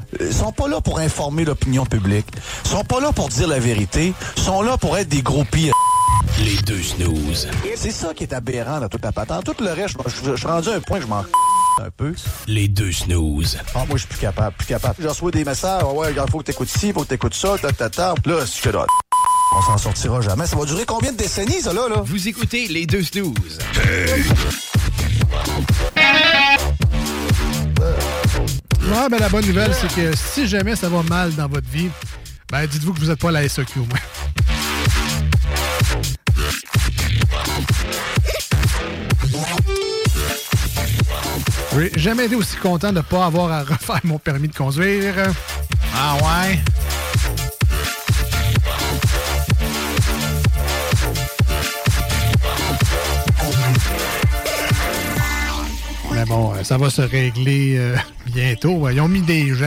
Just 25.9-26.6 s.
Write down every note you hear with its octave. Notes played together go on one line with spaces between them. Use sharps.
D#4
C#4
D#4
E4
C#4